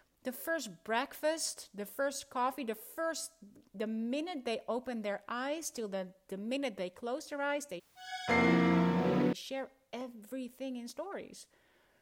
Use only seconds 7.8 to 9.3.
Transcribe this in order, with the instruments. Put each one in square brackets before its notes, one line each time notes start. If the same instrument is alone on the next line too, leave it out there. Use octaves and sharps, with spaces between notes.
[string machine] F#5 G#6
[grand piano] F1 A#3 C7 [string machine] F3 E4
[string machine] D3 F#3 B3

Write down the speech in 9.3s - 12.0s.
share everything in stories.